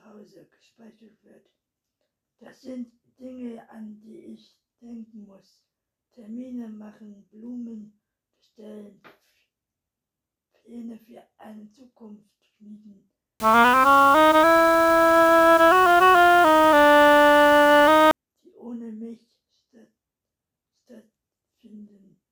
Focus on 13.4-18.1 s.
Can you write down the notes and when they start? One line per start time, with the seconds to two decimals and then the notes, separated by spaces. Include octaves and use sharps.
13.43 A3
13.54 A#3
13.64 B3
13.74 C4
13.85 C#4
14.15 D#4
14.33 D#4
14.43 E4
15.58 E4
15.72 F#4
15.87 F4
16.01 F#4
16.15 F4
16.44 D#4
16.73 D4
17.88 D#4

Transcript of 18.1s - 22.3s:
die ohne mich statt, stattfinden.